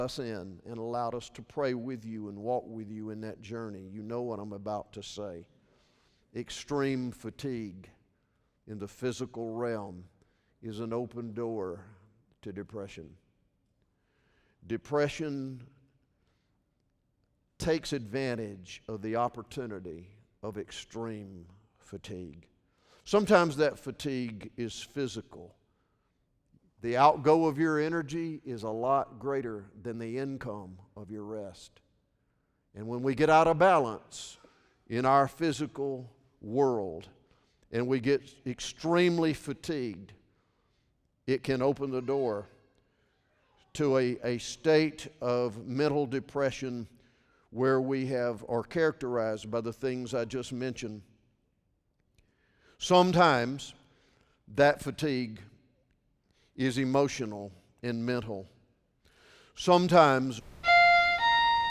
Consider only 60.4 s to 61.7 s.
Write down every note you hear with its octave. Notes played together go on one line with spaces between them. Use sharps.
F5
A#5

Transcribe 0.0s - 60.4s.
us in and allowed us to pray with you and walk with you in that journey, you know what I'm about to say. Extreme fatigue in the physical realm is an open door to depression. Depression takes advantage of the opportunity of extreme fatigue. Sometimes that fatigue is physical. The outgo of your energy is a lot greater than the income of your rest. And when we get out of balance in our physical world and we get extremely fatigued, it can open the door to a, a state of mental depression where we have are characterized by the things I just mentioned. Sometimes that fatigue is emotional and mental. Sometimes